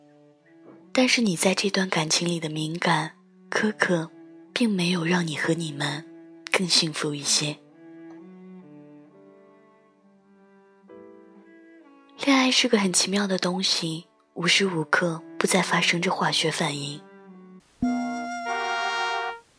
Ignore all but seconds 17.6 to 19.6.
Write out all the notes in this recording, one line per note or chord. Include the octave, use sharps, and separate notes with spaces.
D#3 B3 F5
A#3 F#4 G4 A#4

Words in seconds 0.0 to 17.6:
但是你在这段感情里的敏感、苛刻，并没有让你和你们更幸福一些。恋爱是个很奇妙的东西，无时无刻不在发生着化学反应。